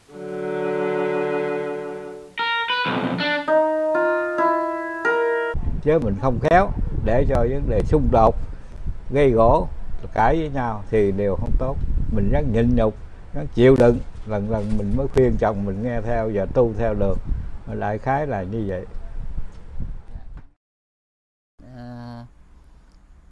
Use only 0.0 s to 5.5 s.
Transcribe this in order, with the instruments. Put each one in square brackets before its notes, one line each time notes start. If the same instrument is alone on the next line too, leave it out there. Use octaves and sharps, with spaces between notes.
[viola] D3 F#3
[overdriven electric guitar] A#4
B4
B1 F2
D4
[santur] D#4
F4
E4
A#4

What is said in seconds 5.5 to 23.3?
Chứ mình không khéo để cho vấn đề xung đột gây gỗ cãi với nhau thì đều không tốt. Mình rất nhịn nhục rất chịu đựng. Lần lần mình mới khuyên chồng mình nghe theo và tu theo được. Đại khái là như vậy. À,